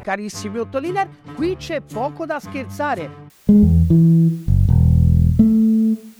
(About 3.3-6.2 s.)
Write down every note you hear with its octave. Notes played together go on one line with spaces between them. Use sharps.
G#3
E2
E3
F#1
E1
A3